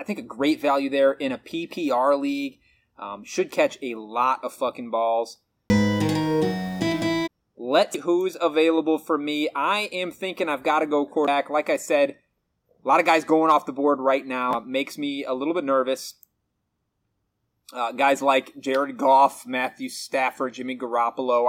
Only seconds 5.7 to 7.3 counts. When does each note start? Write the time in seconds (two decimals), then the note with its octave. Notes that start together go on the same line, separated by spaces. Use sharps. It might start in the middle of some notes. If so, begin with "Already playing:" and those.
Already playing: G#2 B4
6.00 D#3 A#4
6.09 G#4
6.15 A#4
6.42 F#2 F#4
6.81 E3 E4
6.91 D#4
7.02 E4